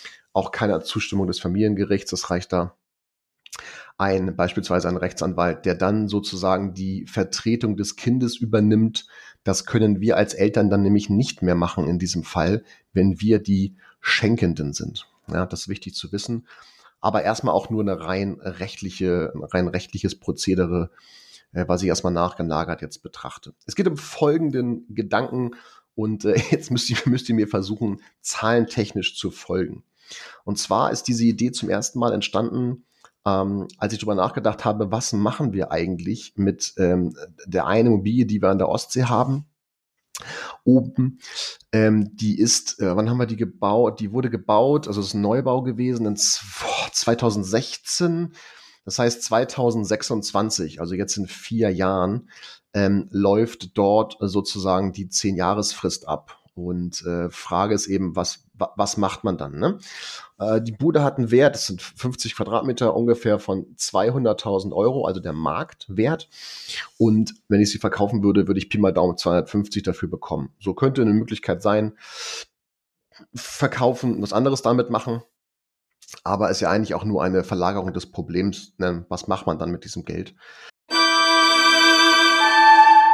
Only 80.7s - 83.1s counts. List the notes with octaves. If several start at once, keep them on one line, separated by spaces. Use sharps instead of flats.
E4 D6 G6
A5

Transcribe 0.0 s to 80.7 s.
auch keiner Zustimmung des Familiengerichts. Das reicht da ein, beispielsweise ein Rechtsanwalt, der dann sozusagen die Vertretung des Kindes übernimmt. Das können wir als Eltern dann nämlich nicht mehr machen in diesem Fall, wenn wir die Schenkenden sind. Ja, das ist wichtig zu wissen. Aber erstmal auch nur eine rein rechtliche, ein rein rechtliches Prozedere, äh, was ich erstmal nachgelagert jetzt betrachte. Es geht um folgenden Gedanken und äh, jetzt müsst ihr, müsst ihr mir versuchen, zahlentechnisch zu folgen. Und zwar ist diese Idee zum ersten Mal entstanden, ähm, als ich darüber nachgedacht habe, was machen wir eigentlich mit ähm, der einen Immobilie, die wir an der Ostsee haben, oben. Ähm, die ist, äh, wann haben wir die gebaut? Die wurde gebaut, also es ist ein Neubau gewesen in 2016. Das heißt 2026, also jetzt in vier Jahren, ähm, läuft dort sozusagen die Zehn-Jahresfrist ab. Und äh, Frage ist eben, was, was macht man dann? Ne? Äh, die Bude hat einen Wert, das sind 50 Quadratmeter ungefähr von 200.000 Euro, also der Marktwert. Und wenn ich sie verkaufen würde, würde ich Pi mal Daumen 250 dafür bekommen. So könnte eine Möglichkeit sein, verkaufen, was anderes damit machen. Aber ist ja eigentlich auch nur eine Verlagerung des Problems. Ne? Was macht man dann mit diesem Geld,